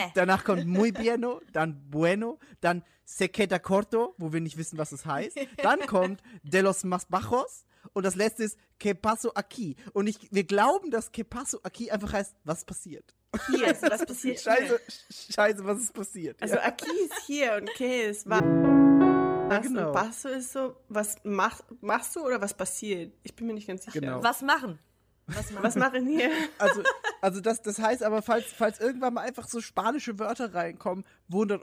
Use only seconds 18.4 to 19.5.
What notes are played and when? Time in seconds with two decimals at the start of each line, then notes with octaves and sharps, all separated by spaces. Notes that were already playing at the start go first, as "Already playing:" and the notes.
Already playing: C#3 E3
18.64 C#4
19.01 F#4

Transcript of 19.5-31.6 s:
Ja, genau. Und Basso ist so, was mach, machst du oder was passiert? Ich bin mir nicht ganz sicher. Genau. Was machen? Was machen? Was machen hier? Also, also das, das heißt aber, falls, falls irgendwann mal einfach so spanische Wörter reinkommen, wundert